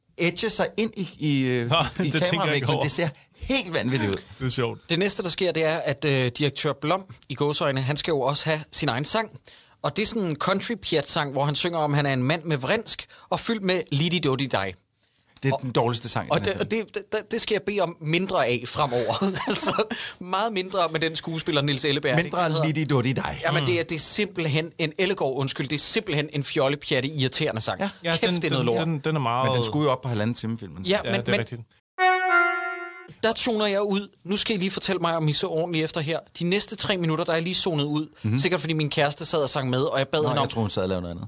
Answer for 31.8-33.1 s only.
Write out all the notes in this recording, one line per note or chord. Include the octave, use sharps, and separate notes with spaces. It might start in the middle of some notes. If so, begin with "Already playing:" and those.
F#4
F4